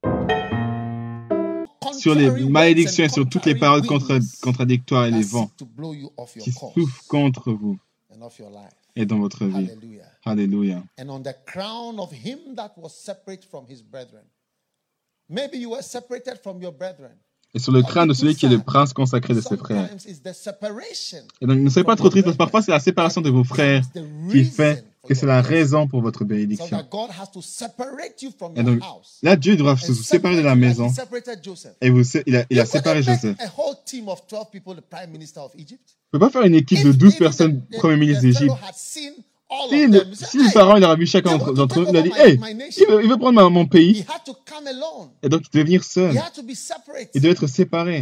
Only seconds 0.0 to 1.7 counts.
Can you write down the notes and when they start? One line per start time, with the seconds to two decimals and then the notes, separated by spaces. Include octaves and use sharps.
0.04 D#1 C2 B2 E3 C5
0.29 A4 F#5 A5 A#6 D#7 G7
0.51 A#2
1.30 G3 E4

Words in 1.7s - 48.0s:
sur les malédictions et sur toutes les paroles contradictoires et les vents qui souffrent contre vous et dans votre vie. Alléluia. And on the crown of him that was separate from his brethren. Maybe you were separated from your brethren. Et sur le crâne de celui qui est le prince consacré de ses frères. Et donc ne soyez pas trop tristes parce que parfois c'est la séparation de vos frères qui fait que c'est la raison pour votre bénédiction. Et donc là, Dieu doit se And séparer de la maison et vous, il, a, il a séparé Joseph. A whole team of 12 people, the prime minister of Egypt. Vous ne pouvez pas faire une équipe de If 12 even personnes premier ministre d'Égypte. Si le, si le "Hey, pharaon il aurait vu chacun d'entre eux, il a dit Hey, my nation." il veut, il veut prendre ma- mon He pays. Et donc il devait venir seul. Il devait être séparé.